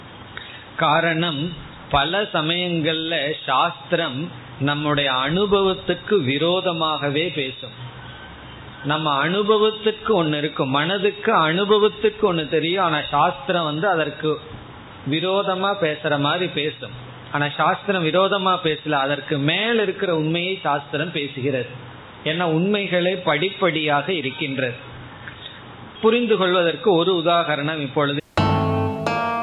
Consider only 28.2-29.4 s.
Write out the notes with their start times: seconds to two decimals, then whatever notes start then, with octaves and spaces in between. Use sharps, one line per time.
28.37 G2 D#3 G#3 A3 C4
29.06 A#3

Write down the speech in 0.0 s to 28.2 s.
காரணம் பல சமயங்கள்ல சாஸ்திரம் நம்முடைய அனுபவத்துக்கு விரோதமாகவே பேசும். நம்ம அனுபவத்துக்கு ஒன்று இருக்கும். மனதுக்கு அனுபவத்துக்கு ஒன்று தெரியும். ஆனால் சாஸ்திரம் வந்து அதற்கு விரோதமாக பேசுகிற மாதிரி பேசும். ஆனால் சாஸ்திரம் விரோதமாக பேசல அதற்கு மேல் இருக்கிற உண்மையை சாஸ்திரம் பேசுகிறது. ஏன்னா உண்மைகளே படிப்படியாக இருக்கின்றது. புரிந்து கொள்வதற்கு ஒரு உதாகரணம் இப்பொழுது